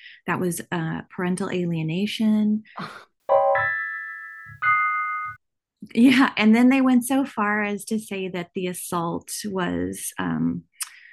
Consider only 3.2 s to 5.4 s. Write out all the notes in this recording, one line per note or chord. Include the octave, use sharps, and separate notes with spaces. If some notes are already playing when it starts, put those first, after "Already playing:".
C#5 D#5 G5 B5 C6
E6 G#6 A6 B6
D#6 F#6 C7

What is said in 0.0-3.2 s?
that was uh, parental alienation.